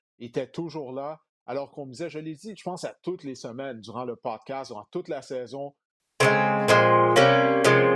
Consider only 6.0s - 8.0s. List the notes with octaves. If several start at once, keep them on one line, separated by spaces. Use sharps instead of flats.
C#3 E3 G#3 C4
A#2 F3 G#3
C3 G3 A#3 C#4
C3 F3 G#3